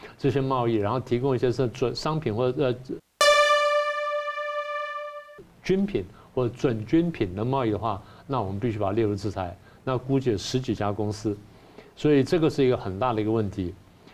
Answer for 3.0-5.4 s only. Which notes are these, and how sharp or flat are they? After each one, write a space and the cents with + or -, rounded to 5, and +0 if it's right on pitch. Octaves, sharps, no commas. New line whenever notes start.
D5 +5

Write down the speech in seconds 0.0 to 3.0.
这些贸易，然后提供一些是准商品或者呃